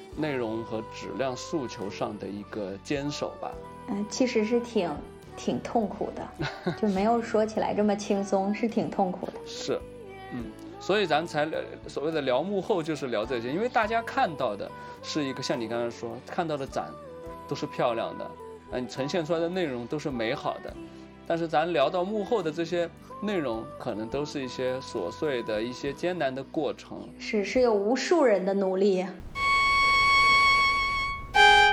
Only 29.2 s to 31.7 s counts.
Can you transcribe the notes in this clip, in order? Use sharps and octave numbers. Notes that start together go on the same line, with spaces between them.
C#6
G#4 G5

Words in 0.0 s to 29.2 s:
内容和质量诉求上的一个坚守吧。嗯，其实是挺挺痛苦的，就没有说起来这么轻松，是挺痛苦的。是，嗯，所以咱才聊所谓的聊幕后，就是聊这些，因为大家看到的是一个像你刚才说看到的展，都是漂亮的，嗯，呈现出来的内容都是美好的。但是咱聊到幕后的这些内容，可能都是一些琐碎的一些艰难的过程。是，是有无数人的努力。